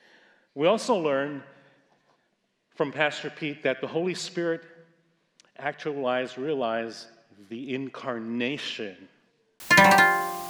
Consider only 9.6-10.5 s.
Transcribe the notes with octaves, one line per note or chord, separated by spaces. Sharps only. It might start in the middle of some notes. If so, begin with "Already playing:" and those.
F4
G3
F#3
G4
F4